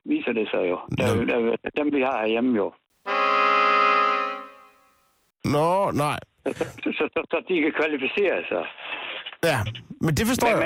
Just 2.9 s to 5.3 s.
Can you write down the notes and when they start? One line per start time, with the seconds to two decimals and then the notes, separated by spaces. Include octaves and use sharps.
3.08 G#3 C4 C#4